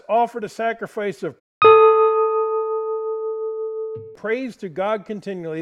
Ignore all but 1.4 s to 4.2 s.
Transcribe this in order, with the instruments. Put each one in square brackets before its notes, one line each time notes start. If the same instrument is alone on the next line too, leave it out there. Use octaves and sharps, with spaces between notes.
[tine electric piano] A4 D#6